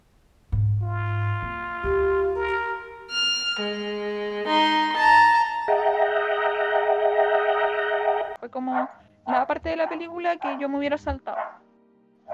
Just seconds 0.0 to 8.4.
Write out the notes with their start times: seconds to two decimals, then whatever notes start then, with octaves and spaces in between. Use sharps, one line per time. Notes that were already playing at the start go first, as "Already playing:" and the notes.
0.52 G#2
0.82 F4
1.42 A#3
1.84 D2 G4
2.35 A#4
3.11 F6
3.60 G#3
4.47 D#4 C6
4.96 A5 A#5
5.68 G#4 D#5 E5 F#5 G5 A#5